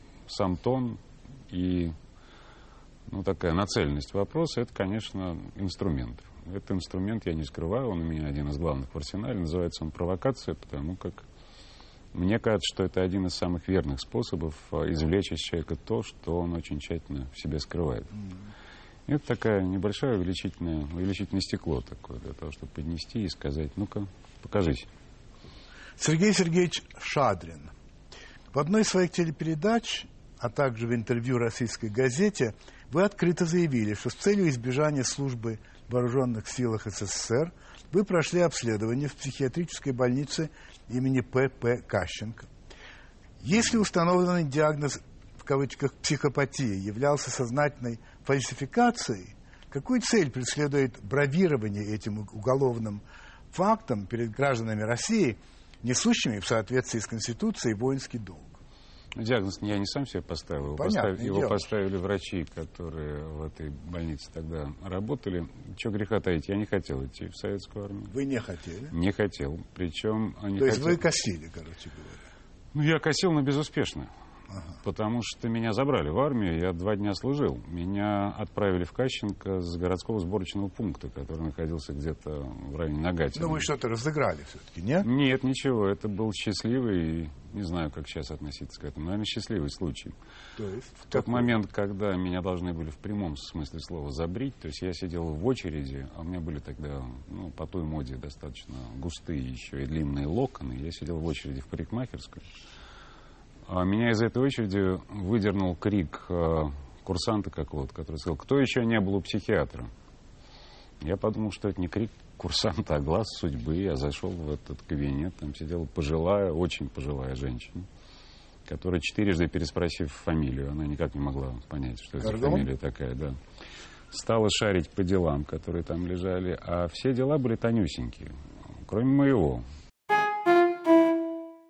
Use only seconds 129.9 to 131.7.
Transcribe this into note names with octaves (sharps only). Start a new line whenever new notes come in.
G#4
F4
E4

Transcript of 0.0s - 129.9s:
сам тон и ну, такая нацеленность вопроса, это, конечно, инструмент. Этот инструмент я не скрываю, он у меня один из главных в арсенале, называется он провокация, потому как мне кажется, что это один из самых верных способов э, извлечь из человека то, что он очень тщательно в себе скрывает. Mm-hmm. Это такая небольшое увеличительное, увеличительное стекло такое, для того, чтобы поднести и сказать, ну-ка, покажись. Сергей Сергеевич Шадрин. В одной из своих телепередач, а также в интервью российской газете, вы открыто заявили, что с целью избежания службы в вооруженных силах СССР вы прошли обследование в психиатрической больнице имени П.П. Кащенко. Если установленный диагноз в кавычках психопатии являлся сознательной фальсификацией, какую цель преследует бравирование этим уголовным фактом перед гражданами России, несущими в соответствии с Конституцией воинский долг? Диагноз я не сам себе поставил. Его, поставили, его поставили врачи, которые в этой больнице тогда работали. Чего греха таить, я не хотел идти в советскую армию. Вы не хотели. Не хотел. Причем они То есть хотели- вы косили, короче говоря. Ну, я косил, но безуспешно. Потому что меня забрали в армию, я два дня служил. Меня отправили в Кащенко с городского сборочного пункта, который находился где-то в районе Нагатина. Ну, вы что-то разыграли все-таки, нет? Нет, ничего, это был счастливый, не знаю, как сейчас относиться к этому, наверное, счастливый случай. То есть В тот момент, когда меня должны были в прямом смысле слова забрить, то есть я сидел в очереди, а у меня были тогда, ну, по той моде достаточно густые еще и длинные локоны, я сидел в очереди в парикмахерскую, меня из этой очереди выдернул крик э, курсанта какого-то, который сказал, кто еще не был у психиатра? Я подумал, что это не крик курсанта, а глаз судьбы. Я зашел в этот кабинет, там сидела пожилая, очень пожилая женщина, которая четырежды переспросив фамилию, она никак не могла понять, что это фамилия такая, да. Стала шарить по делам, которые там лежали, а все дела были тонюсенькие, кроме моего,